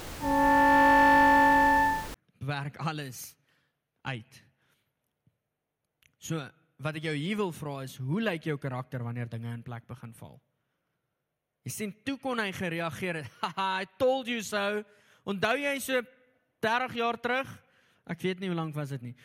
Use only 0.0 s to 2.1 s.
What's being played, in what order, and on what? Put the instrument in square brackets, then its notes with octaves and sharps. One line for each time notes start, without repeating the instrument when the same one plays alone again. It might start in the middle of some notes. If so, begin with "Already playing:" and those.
[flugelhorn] C#4 [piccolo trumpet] A5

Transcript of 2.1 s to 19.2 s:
werk alles uit. So, wat ek jou hier wil vra is, hoe lyk jou karakter wanneer dinge in plek begin val? Jy sien toe kon hy gereageer het. I told you so. Onthou jy so 30 jaar terug. Ek weet nie hoe lank was dit nie.